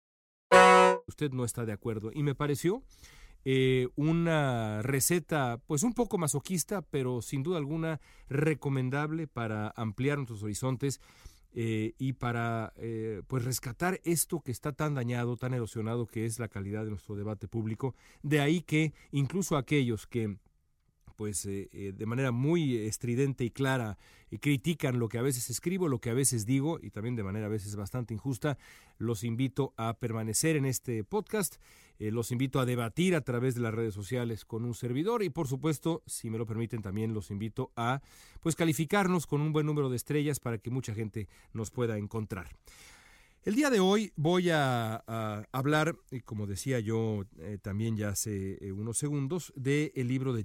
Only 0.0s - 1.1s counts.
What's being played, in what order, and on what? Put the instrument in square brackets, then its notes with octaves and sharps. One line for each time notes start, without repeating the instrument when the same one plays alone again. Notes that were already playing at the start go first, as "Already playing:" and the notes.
[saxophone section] F#3 [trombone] B4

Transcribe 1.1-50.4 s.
usted no está de acuerdo. Y me pareció eh, una receta pues un poco masoquista, pero sin duda alguna recomendable para ampliar nuestros horizontes eh, y para eh, pues rescatar esto que está tan dañado, tan erosionado, que es la calidad de nuestro debate público. De ahí que incluso aquellos que pues eh, eh, de manera muy estridente y clara eh, critican lo que a veces escribo, lo que a veces digo y también de manera a veces bastante injusta, los invito a permanecer en este podcast, los invito a debatir a través de las redes sociales con un servidor y por supuesto, si me lo permiten, también los invito a pues calificarnos con un buen número de estrellas para que mucha gente nos pueda encontrar. El día de hoy voy a, hablar, como decía yo eh, también ya hace eh, unos segundos, del el libro de